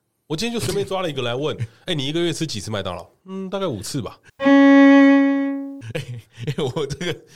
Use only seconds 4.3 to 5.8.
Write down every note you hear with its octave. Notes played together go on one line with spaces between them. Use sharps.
C#4